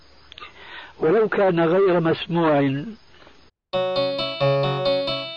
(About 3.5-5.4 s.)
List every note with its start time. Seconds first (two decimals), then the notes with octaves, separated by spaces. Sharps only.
3.73 F#3
3.96 C#4
4.19 E4
4.41 C#3
4.63 F#3
4.86 C#4
5.07 E4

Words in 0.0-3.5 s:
ولو كان غير مسموع